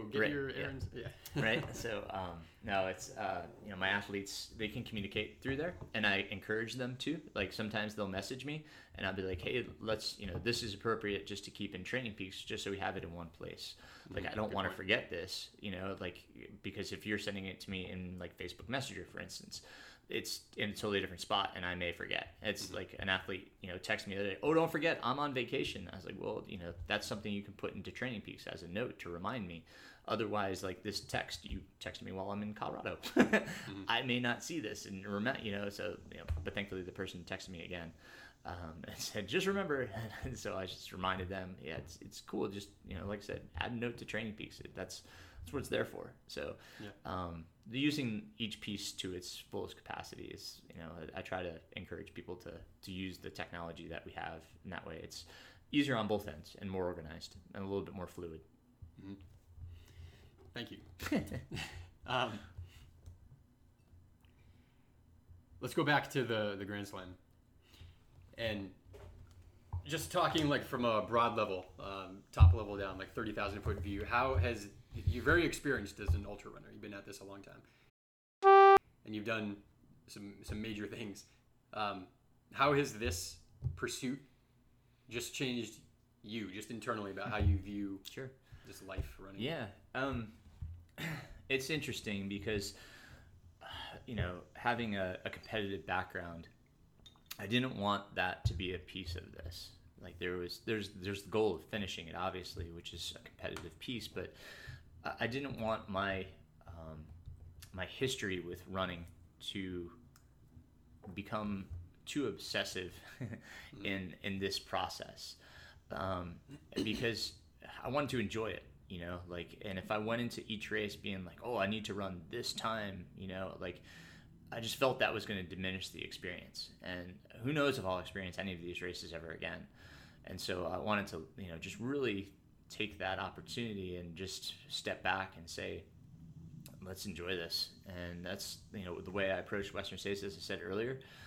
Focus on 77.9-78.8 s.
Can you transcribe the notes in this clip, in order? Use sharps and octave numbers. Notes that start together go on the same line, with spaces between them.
G4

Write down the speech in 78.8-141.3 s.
and you've done some some major things. Um, how has this pursuit just changed you, just internally about how you view Sure. this life running? Yeah. Um, it's interesting because, you know, having a, a competitive background, I didn't want that to be a piece of this. Like there was, there's, there's the goal of finishing it, obviously, which is a competitive piece, but I didn't want my, um, my history with running to become too obsessive in in this process um, because I wanted to enjoy it, you know, like, and if I went into each race being like, oh, I need to run this time, you know, like, I just felt that was going to diminish the experience. And who knows if I'll experience any of these races ever again. And so I wanted to, you know, just really take that opportunity and just step back and say, let's enjoy this. And that's, you know, the way I approached Western States, as I said earlier.